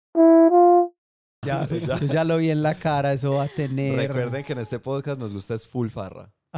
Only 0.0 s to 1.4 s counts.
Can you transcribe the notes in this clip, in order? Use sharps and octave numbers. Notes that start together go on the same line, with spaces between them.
E4
F4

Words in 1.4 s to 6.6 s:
Ya, yo ya lo vi en la cara, eso va a tener... Recuerden que en este podcast nos gusta es full farra.